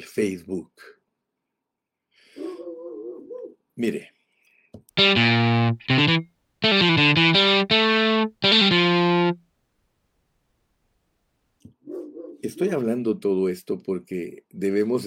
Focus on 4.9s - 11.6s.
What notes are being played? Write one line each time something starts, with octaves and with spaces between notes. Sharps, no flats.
G3
A#2
C3
D3
E3
A3
G3
F3
E3
D3
E3
G3
A3
G3
A3
G3
F3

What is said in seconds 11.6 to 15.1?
Estoy hablando todo esto porque debemos